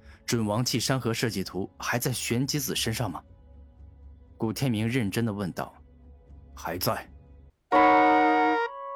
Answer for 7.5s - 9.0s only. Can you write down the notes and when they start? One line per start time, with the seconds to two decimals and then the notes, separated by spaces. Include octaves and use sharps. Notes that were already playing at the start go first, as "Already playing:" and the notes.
7.72 D#4 A#4 C#5 F#5 B5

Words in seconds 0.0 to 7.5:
准王器山河设计图还在玄机子身上吗？古天明认真的问道。还在。